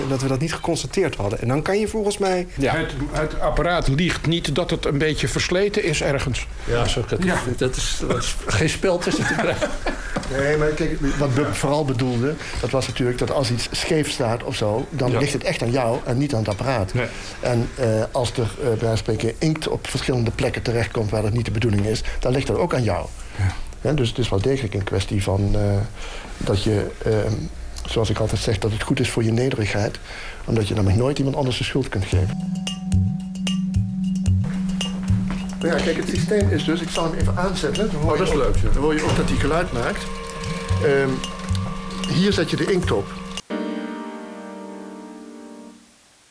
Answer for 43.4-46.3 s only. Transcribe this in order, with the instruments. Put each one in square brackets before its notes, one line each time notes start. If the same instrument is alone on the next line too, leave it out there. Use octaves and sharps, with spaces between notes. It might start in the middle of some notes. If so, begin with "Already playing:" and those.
[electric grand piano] G3 A3 A#3 D4 D#4